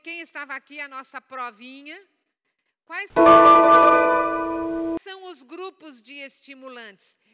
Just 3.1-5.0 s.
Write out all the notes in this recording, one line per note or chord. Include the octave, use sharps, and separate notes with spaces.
A3 E4 B4
D5
B4
D5
B4
D5
B4
D5
B4